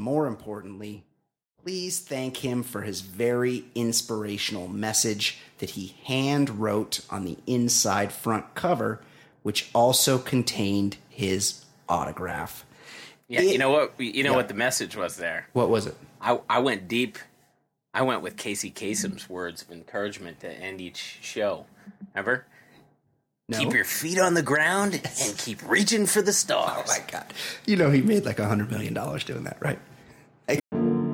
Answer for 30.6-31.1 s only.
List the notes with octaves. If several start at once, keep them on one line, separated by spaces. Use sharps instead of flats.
F#2 D3 F3 A#3